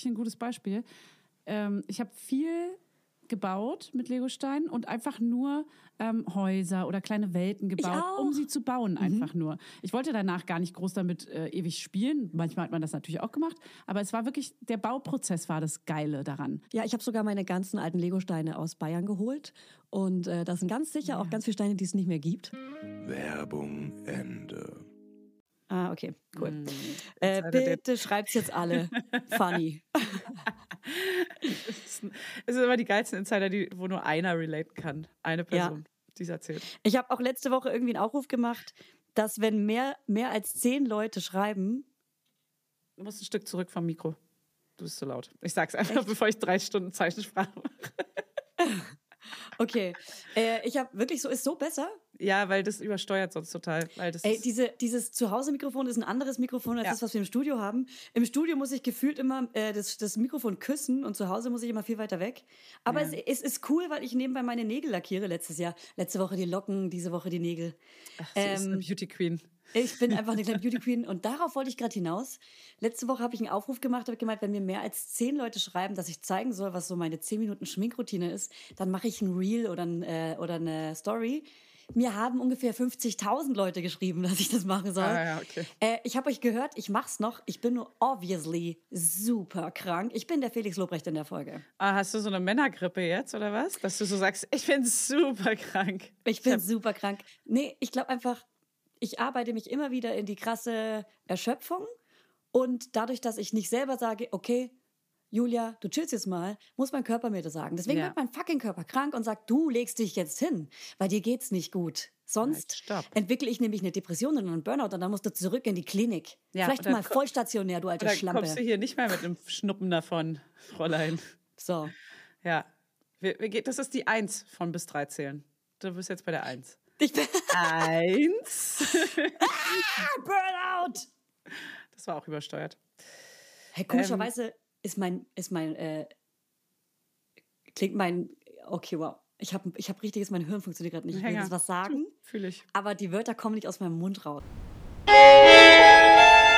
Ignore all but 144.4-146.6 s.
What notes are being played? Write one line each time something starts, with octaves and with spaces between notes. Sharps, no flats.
G#4 C#5
E4 A4
G#5
F5 A5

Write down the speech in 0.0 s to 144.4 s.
ein gutes Beispiel. Ähm, ich habe viel gebaut mit Legosteinen und einfach nur ähm, Häuser oder kleine Welten gebaut, um sie zu bauen, mhm. einfach mhm. nur. Ich wollte danach gar nicht groß damit äh, ewig spielen. Manchmal hat man das natürlich auch gemacht, aber es war wirklich, der Bauprozess war das Geile daran. Ja, ich habe sogar meine ganzen alten Legosteine aus Bayern geholt und äh, das sind ganz sicher ja. auch ganz viele Steine, die es nicht mehr gibt. Werbung Ende. Ah, okay, cool. Mm, äh, bitte schreibt's jetzt alle. Funny. Es sind immer die geilsten Insider, die, wo nur einer relaten kann. Eine Person, ja. die es erzählt. Ich habe auch letzte Woche irgendwie einen Aufruf gemacht, dass wenn mehr, mehr als zehn Leute schreiben. Du musst ein Stück zurück vom Mikro. Du bist zu laut. Ich sag's einfach, Echt? bevor ich drei Stunden Zeichensprache mache. Okay, äh, ich habe wirklich so, ist so besser? Ja, weil das übersteuert sonst total. Weil das Ey, diese, dieses Zuhause-Mikrofon ist ein anderes Mikrofon als ja. das, was wir im Studio haben. Im Studio muss ich gefühlt immer äh, das, das Mikrofon küssen und zu Hause muss ich immer viel weiter weg. Aber ja. es, es ist cool, weil ich nebenbei meine Nägel lackiere letztes Jahr. Letzte Woche die Locken, diese Woche die Nägel. Ach, sie ähm, ist eine Beauty Queen. Ich bin einfach eine kleine Beauty Queen und darauf wollte ich gerade hinaus. Letzte Woche habe ich einen Aufruf gemacht, habe gemeint, wenn mir mehr als zehn Leute schreiben, dass ich zeigen soll, was so meine zehn Minuten Schminkroutine ist, dann mache ich ein Reel oder, ein, äh, oder eine Story. Mir haben ungefähr 50.000 Leute geschrieben, dass ich das machen soll. Ah, ja, okay. äh, ich habe euch gehört, ich mach's noch. Ich bin nur obviously super krank. Ich bin der Felix Lobrecht in der Folge. Ah, hast du so eine Männergrippe jetzt oder was? Dass du so sagst, ich bin super krank. Ich bin super krank. Nee, ich glaube einfach, ich arbeite mich immer wieder in die krasse Erschöpfung. Und dadurch, dass ich nicht selber sage, okay, Julia, du chillst jetzt mal, muss mein Körper mir das sagen. Deswegen ja. wird mein fucking Körper krank und sagt, du legst dich jetzt hin, weil dir geht's nicht gut. Sonst halt, entwickle ich nämlich eine Depression und einen Burnout und dann musst du zurück in die Klinik. Ja, Vielleicht mal vollstationär, du alte Schlampe. Dann kommst du hier nicht mehr mit einem Schnuppen davon, Fräulein. So. Ja. Das ist die Eins von bis drei zählen. Du bist jetzt bei der Eins. Ich bin Eins. ah, Burnout! Das war auch übersteuert. Hey, komischerweise ähm, ist mein, ist mein, äh, klingt mein, okay, wow. Ich habe ich hab richtiges, mein Hirn funktioniert gerade nicht. Ich will jetzt was sagen. Fühle ich. Aber die Wörter kommen nicht aus meinem Mund raus.